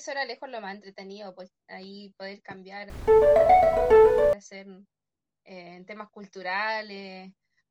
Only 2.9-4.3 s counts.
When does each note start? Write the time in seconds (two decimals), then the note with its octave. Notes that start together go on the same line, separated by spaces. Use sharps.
3.07 A4
3.22 D5
3.36 E5
3.49 F#5
3.63 E5
3.76 B4
3.90 A4
4.05 B4
4.18 D5